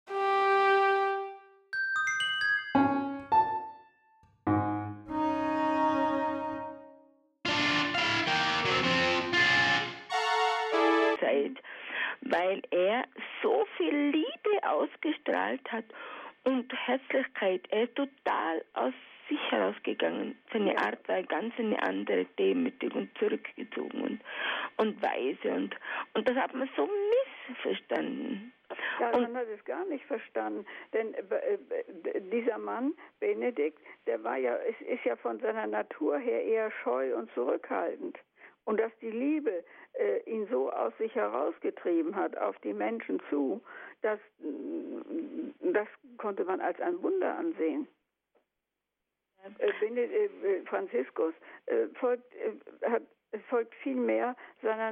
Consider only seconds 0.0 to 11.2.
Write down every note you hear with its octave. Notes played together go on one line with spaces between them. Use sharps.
G4
G6
D#6
C7
F#7
G#6
C#4
A5
G#2
C#4 D#4
D4 F4
E4 F5
A#3 G5
F#3 C4
F3 C4
F4 G#4
A4 F5 F#5 A#5 C#6
E4 G#4 A4 D5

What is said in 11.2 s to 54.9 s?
Zeit, weil er so viel Liebe ausgestrahlt hat und Herzlichkeit. Er ist total aus sich herausgegangen. Seine Art war ganz eine andere, demütig und zurückgezogen und, und weise. Und, und das hat man so missverstanden. Ja, man hat es gar nicht verstanden, denn äh, äh, dieser Mann, Benedikt, der war ja, ist, ist ja von seiner Natur her eher scheu und zurückhaltend. Und dass die Liebe äh, ihn so aus sich herausgetrieben hat auf die Menschen zu, das, das konnte man als ein Wunder ansehen. Äh, äh, äh, Franziskus folgt, hat, folgt viel mehr seiner